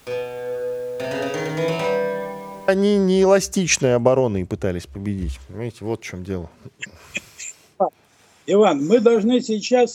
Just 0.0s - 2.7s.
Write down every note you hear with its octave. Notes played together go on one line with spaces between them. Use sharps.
B2
C3
C#3
C#3
D#3
D#3
E3
F#3
G3